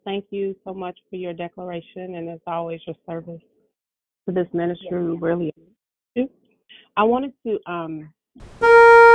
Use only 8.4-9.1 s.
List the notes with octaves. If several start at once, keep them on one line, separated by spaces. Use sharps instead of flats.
A#4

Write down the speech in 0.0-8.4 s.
Thank you so much for your declaration and as always your service to this ministry. Yes, really. I wanted to um